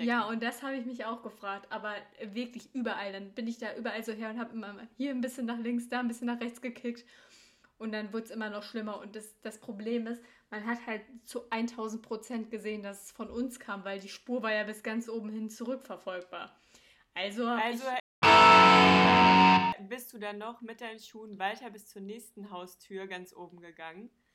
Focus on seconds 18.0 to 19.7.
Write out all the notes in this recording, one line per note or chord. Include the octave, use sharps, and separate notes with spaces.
F#2 E3 E4 A4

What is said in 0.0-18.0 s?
Ja, und das habe ich mich auch gefragt. Aber wirklich überall. Dann bin ich da überall so her und habe immer hier ein bisschen nach links, da ein bisschen nach rechts gekickt. Und dann wurde es immer noch schlimmer. Und das, das Problem ist, man hat halt zu 1000 Prozent gesehen, dass es von uns kam, weil die Spur war ja bis ganz oben hin zurückverfolgbar. Also, Also